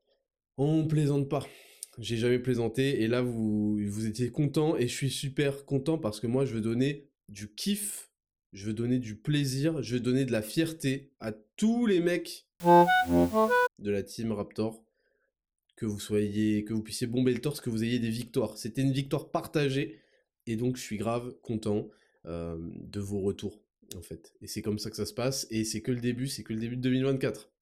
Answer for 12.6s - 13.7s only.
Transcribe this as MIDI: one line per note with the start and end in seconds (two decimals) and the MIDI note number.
12.63 12.81 53
12.87 13.00 78
13.04 13.23 41
13.32 13.44 57
13.49 13.65 71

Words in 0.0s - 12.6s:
On plaisante pas. J'ai jamais plaisanté et là vous vous étiez content et je suis super content parce que moi je veux donner du kiff, je veux donner du plaisir, je veux donner de la fierté à tous les mecs